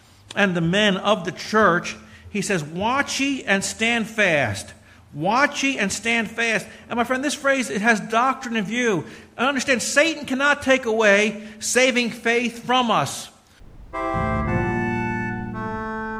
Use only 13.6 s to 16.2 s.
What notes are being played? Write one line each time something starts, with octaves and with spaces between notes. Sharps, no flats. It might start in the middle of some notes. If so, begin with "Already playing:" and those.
E4 G4 C5
A1 D2 A2
G2 A#2 F3 F#5 A5
A3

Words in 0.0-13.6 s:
and the men of the church, he says, Watch ye and stand fast. Watch ye and stand fast. And my friend, this phrase, it has doctrine in view. I understand Satan cannot take away saving faith from us.